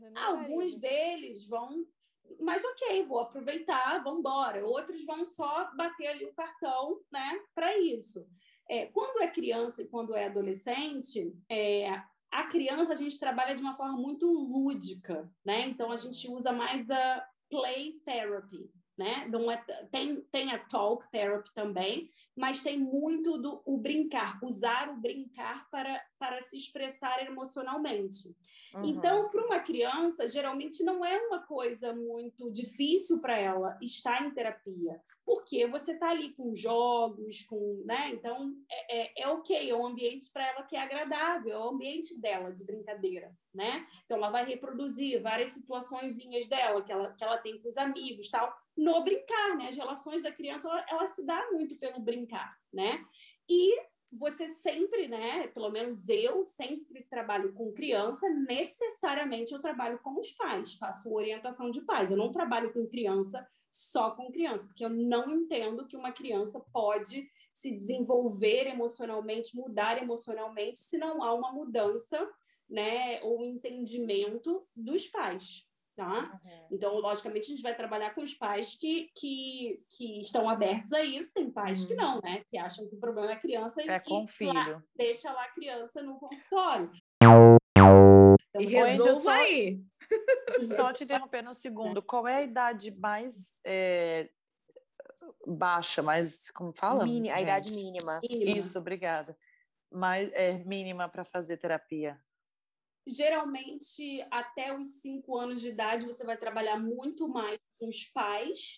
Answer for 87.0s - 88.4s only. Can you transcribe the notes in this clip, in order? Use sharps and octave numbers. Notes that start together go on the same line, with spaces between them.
A#2
G2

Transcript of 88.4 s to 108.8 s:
Então, E resolva só- aí. Só te interrompendo um segundo, qual é a idade mais é, baixa, mais, como fala? Mini- a idade mínima. Isso, obrigada. Mais, é, mínima para fazer terapia. Geralmente até os cinco anos de idade você vai trabalhar muito mais com os pais